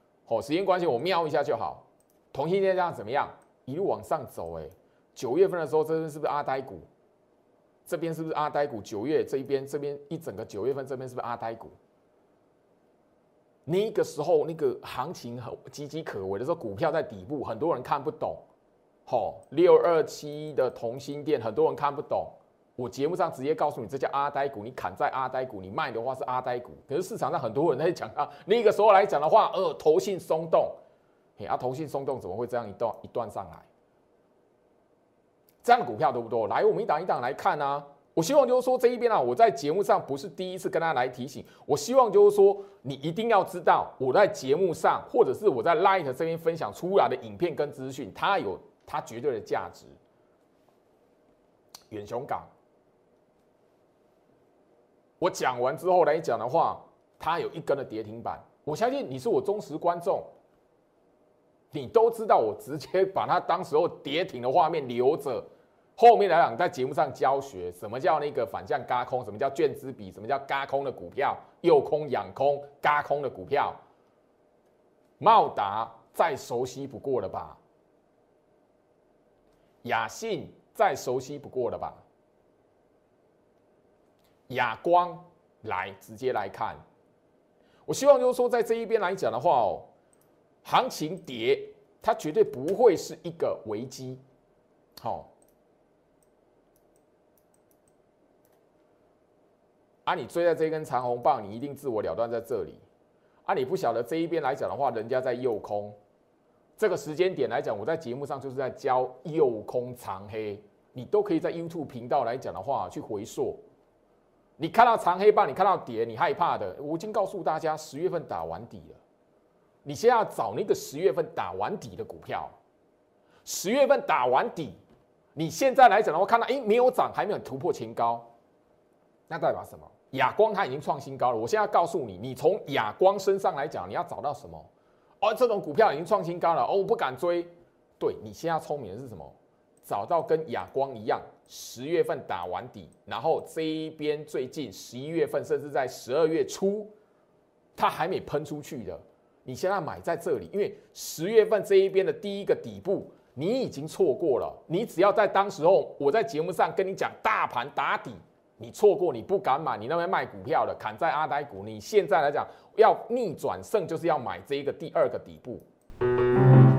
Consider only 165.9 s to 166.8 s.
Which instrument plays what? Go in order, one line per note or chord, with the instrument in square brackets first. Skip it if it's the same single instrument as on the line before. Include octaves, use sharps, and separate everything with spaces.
[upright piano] B2
B2
[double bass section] C3 [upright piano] G3
[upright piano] A2